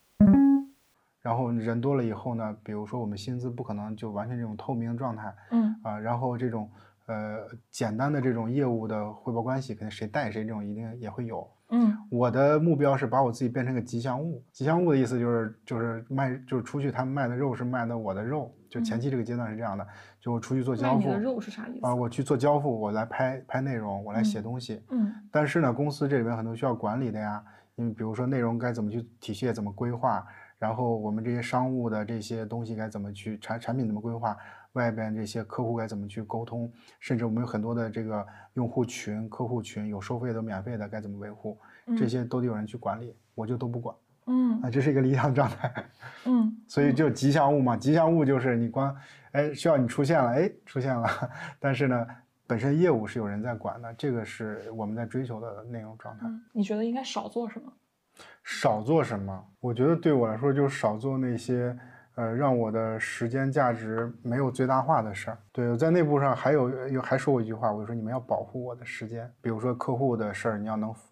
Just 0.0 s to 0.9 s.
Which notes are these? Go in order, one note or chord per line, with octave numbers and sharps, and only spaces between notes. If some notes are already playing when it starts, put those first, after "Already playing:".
G#3
G3
C#4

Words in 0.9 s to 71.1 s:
然后人多了以后呢，比如说我们薪资不可能就完全这种透明的状态嗯啊，然后这种呃简单的这种业务的汇报关系，肯定谁带谁这种一定也会有。嗯我的目标是把我自己变成个吉祥物。吉祥物的意思就是就是卖就是出去他们卖的肉是卖的我的肉，就前期这个阶段是这样的，就我出去做交付你的肉是啥意思？啊，我去做交付，我来拍拍内容，我来写东西。嗯但是呢，公司这里面很多需要管理的呀，因为比如说内容该怎么去体系，怎么规划，然后我们这些商务的这些东西该怎么去产产品怎么规划，外边这些客户该怎么去沟通，甚至我们有很多的这个用户群、客户群，有收费的、免费的，该怎么维护，这些都得有人去管理，我就都不管嗯啊，这是一个理想状态。嗯 所以就吉祥物嘛，吉祥物就是你光哎需要你出现了，哎出现了，但是呢，本身业务是有人在管的，这个是我们在追求的内容状态。嗯，你觉得应该少做什么？少做什么？我觉得对我来说就是少做那些呃让我的时间价值没有最大化的事儿。对，我在内部上还有有还说过一句话，我就说你们要保护我的时间，比如说客户的事儿，你要能